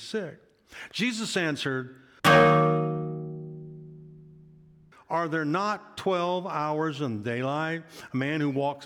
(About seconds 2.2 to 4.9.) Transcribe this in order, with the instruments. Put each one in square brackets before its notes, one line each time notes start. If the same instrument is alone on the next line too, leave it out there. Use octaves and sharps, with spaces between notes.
[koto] D#3 F#3 A#3 D#4